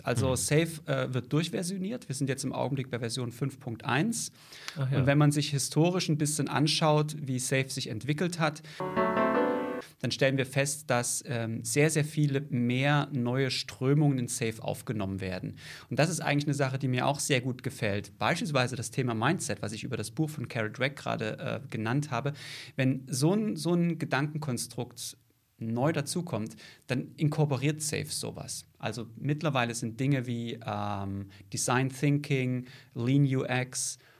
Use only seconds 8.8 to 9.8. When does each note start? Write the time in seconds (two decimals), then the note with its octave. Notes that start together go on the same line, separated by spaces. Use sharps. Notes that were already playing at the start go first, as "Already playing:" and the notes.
Already playing: D3 F#3
8.96 F#3 A3
9.17 A3 C4
9.34 B3 D4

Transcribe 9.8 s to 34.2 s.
dann stellen wir fest, dass ähm, sehr, sehr viele mehr neue Strömungen in Safe aufgenommen werden. Und das ist eigentlich eine Sache, die mir auch sehr gut gefällt. Beispielsweise das Thema Mindset, was ich über das Buch von Carol Drake gerade äh, genannt habe. Wenn so ein, so ein Gedankenkonstrukt neu dazukommt, dann inkorporiert Safe sowas. Also mittlerweile sind Dinge wie ähm, Design Thinking, Lean UX,